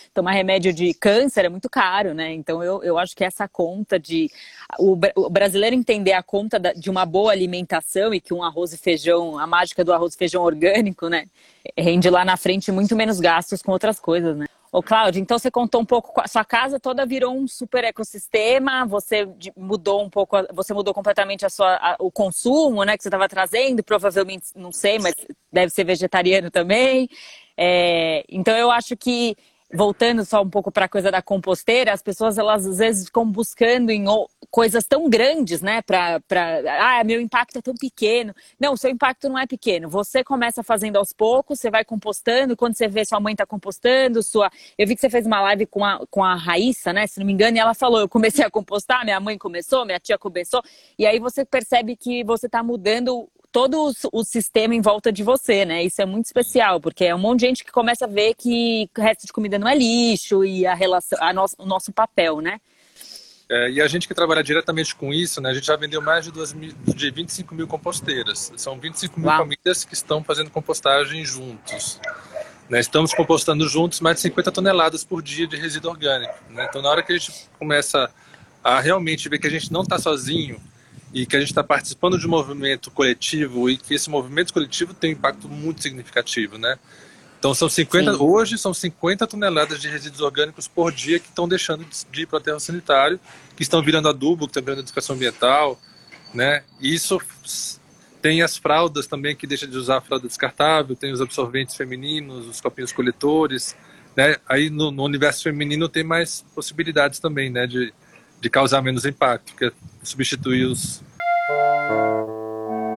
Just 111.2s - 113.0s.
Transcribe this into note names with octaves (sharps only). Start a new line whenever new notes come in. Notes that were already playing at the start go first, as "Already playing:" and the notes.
Already playing: F5
D3
A2
A2
A3 F#5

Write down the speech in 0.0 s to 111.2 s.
tomar remédio de câncer é muito caro, né? Então, eu, eu acho que essa conta de. O, o brasileiro entender a conta da, de uma boa alimentação e que um arroz e feijão, a mágica do arroz e feijão orgânico, né? Rende lá na frente muito menos gastos com outras coisas, né? Ô, Cláudia, então você contou um pouco, sua casa toda virou um super ecossistema, você mudou um pouco, você mudou completamente a sua, a, o consumo, né, que você estava trazendo, provavelmente, não sei, mas deve ser vegetariano também. É, então eu acho que voltando só um pouco para a coisa da composteira, as pessoas elas às vezes ficam buscando em coisas tão grandes, né? Para, ah, meu impacto é tão pequeno. Não, seu impacto não é pequeno. Você começa fazendo aos poucos, você vai compostando. Quando você vê sua mãe está compostando, sua. Eu vi que você fez uma live com a, com a Raíssa, né? Se não me engano, e ela falou: eu comecei a compostar, minha mãe começou, minha tia começou. E aí você percebe que você está mudando todo o, sistema em volta de você, né? Isso é muito especial, porque é um monte de gente que começa a ver que o resto de comida não é lixo e a relação, a nosso, o nosso papel, né? É, e a gente que trabalha diretamente com isso, né, a gente já vendeu mais de, 2 mil, de 25 mil composteiras. São 25 mil Uau. famílias que estão fazendo compostagem juntos. Né, estamos compostando juntos mais de 50 toneladas por dia de resíduo orgânico. Né? Então, na hora que a gente começa a realmente ver que a gente não está sozinho, e que a gente está participando de um movimento coletivo e que esse movimento coletivo tem um impacto muito significativo, né? Então são 50, Sim. hoje são 50 toneladas de resíduos orgânicos por dia que estão deixando de ir para o aterro sanitário, que estão virando adubo, que estão virando educação ambiental, né? Isso tem as fraldas também que deixa de usar a fralda descartável, tem os absorventes femininos, os copinhos coletores, né? Aí no, no universo feminino tem mais possibilidades também, né? De, de causar menos impacto, que é substituir os